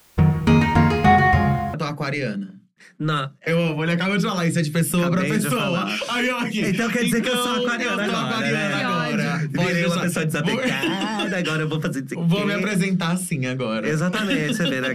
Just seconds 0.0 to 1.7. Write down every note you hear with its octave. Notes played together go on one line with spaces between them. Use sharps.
F2 D#3 F#3
F2 D#3 A#3 G#4
D#4
F2 D#3 A#3 F4
G#4
F2 C#3 G#3 F#4
F#4
F2 C#3 G#3 F4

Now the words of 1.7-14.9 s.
eu tô aquariana. Não, Eu amo, ele acabou de falar, isso é de pessoa Acabei pra pessoa. Aí, ó, aqui. Então quer dizer que eu sou Então, aquariana eu sou agora, aquariana né? agora. Virei uma pessoa desapegada, agora eu vou fazer isso Vou, vou me apresentar assim agora. Exatamente, você vê, né?